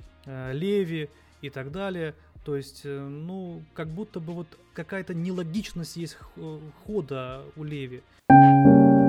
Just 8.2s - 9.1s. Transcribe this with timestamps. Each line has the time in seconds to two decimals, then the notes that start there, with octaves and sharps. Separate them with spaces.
8.30 C#3 G5
8.65 G3 A#3 C#4